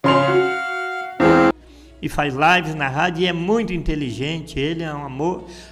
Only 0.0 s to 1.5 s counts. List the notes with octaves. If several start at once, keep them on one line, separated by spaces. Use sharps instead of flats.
C#3 F5 C6 F7
F#4
E2 G#3 C4 F5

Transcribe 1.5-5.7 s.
e faz lives na rádio e é muito inteligente. Ele é um amor.